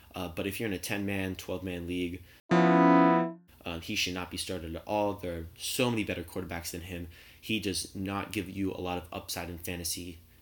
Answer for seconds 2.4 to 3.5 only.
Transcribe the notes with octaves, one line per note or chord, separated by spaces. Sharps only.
F3 B3 C#4 E4